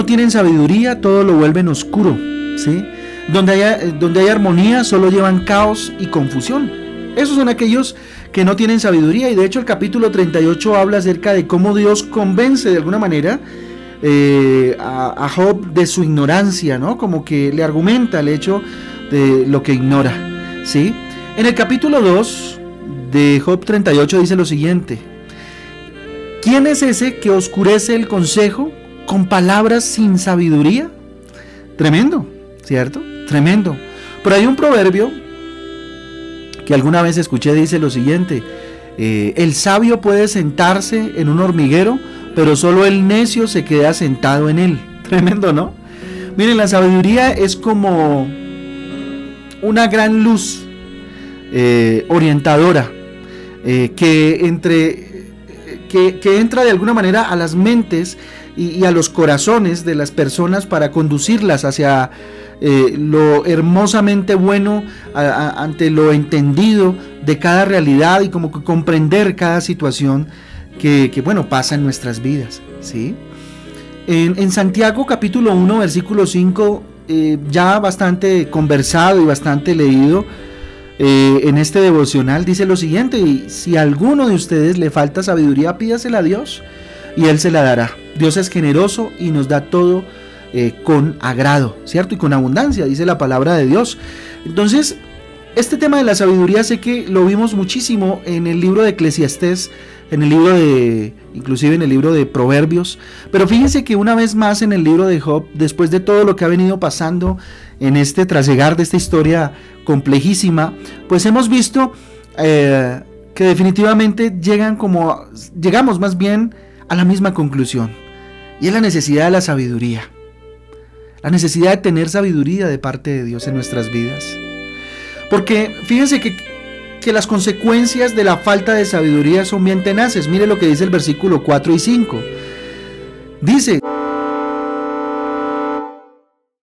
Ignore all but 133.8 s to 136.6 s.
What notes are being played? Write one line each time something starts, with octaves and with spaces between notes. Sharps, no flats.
C4 D4 A4 B4